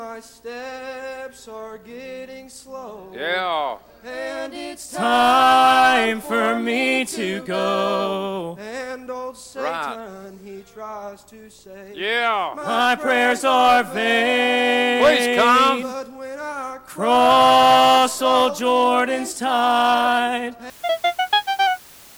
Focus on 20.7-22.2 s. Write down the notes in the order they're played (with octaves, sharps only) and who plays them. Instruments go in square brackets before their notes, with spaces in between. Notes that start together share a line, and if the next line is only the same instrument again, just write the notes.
[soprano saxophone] F5
E5
F5
F#5
G#5
G5
G5
F#5